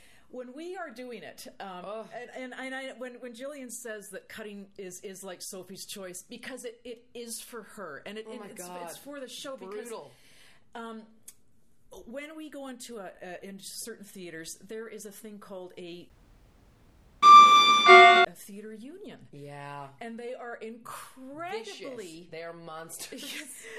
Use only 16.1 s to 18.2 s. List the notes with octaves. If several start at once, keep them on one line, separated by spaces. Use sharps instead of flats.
D6
F#4 F5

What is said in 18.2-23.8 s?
a theater union. Yeah. And they are incredibly Vicious. They are monsters.